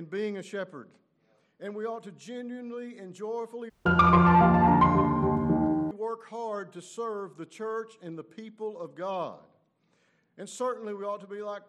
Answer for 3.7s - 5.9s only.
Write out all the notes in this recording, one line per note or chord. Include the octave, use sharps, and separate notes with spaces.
F3 F6
D6
F3 C6
A5
D#2 F5
A5
D3 A#5
C6
D#2
D#2
D#3